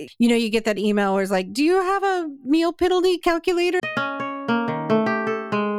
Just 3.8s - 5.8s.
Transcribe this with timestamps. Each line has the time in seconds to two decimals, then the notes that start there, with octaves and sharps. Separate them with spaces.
3.83 D#5
3.97 C#4
4.20 C#5
4.48 A#3
4.68 D#3
4.90 A3
5.06 G4
5.27 A4
5.52 G#3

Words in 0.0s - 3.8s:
You know, you get that email where it's like, "Do you have a meal penalty calculator?